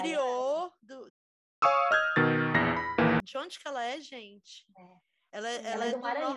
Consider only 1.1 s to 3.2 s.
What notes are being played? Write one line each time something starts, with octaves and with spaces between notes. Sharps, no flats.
C#5 F5 G#5 C#6 D#6 E6
D#5 F6 G6 G#6
B2 D#3 A6
A#1 E2 E4 A#6
B5
A#1 D#2 E3 A#3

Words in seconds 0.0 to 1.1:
No interior, do...